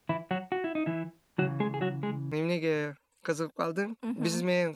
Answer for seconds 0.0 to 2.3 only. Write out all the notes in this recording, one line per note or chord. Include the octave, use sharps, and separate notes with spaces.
E3 E4
F#3 F#4
F#4
E4
D#4
E3 E4
C#3 E3 F#3 F#4
G#3 G#4
G#4
F#3 F#4
G#3 G#4